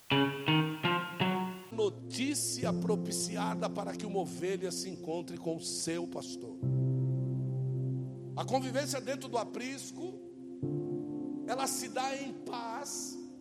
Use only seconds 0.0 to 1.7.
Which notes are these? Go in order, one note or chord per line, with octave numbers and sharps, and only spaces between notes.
C#3
D#3
F3
F#3